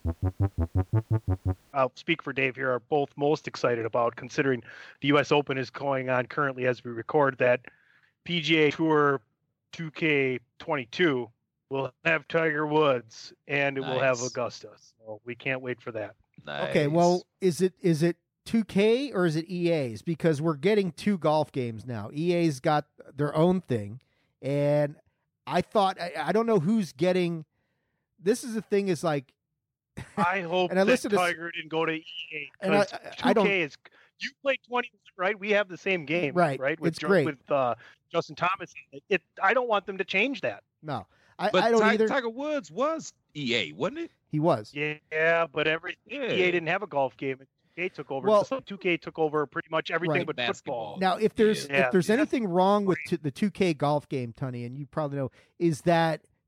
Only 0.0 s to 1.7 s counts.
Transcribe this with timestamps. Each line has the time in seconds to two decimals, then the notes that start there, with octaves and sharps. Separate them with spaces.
0.05 E2
0.23 F#2
0.40 G2
0.58 E2
0.75 F#2
0.93 A2
1.11 A2
1.28 F#2
1.46 F#2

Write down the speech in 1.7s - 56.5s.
I'll speak for Dave here, are both most excited about, considering the U.S. Open is going on currently as we record. That PGA Tour 2K22 will have Tiger Woods and it will have Nice. Augusta. So we can't wait for that. Okay, well, is it is it 2K or is it EA's? Because we're getting two golf games now. EA's got their own thing, and I thought I, I don't know who's getting. This is the thing is like, I hope And I that listened to s- Tiger didn't go to EA. And I- 'cause I- I don't- 2K is you play 20, right? We have the same game, Right, Right, with it's great. with uh, Justin Thomas. It, it, I don't want them to change that. no, I, but I don't Ti- either. Tiger Woods was EA, wasn't it? he was. Yeah, but every Yeah. EA didn't have a golf game. 2K took over. Well- so 2K took over pretty much everything Right. but Basketball. football. Now, if there's Yeah. if there's Yeah. anything wrong with t- the 2K golf game, Tony, and you probably know, is that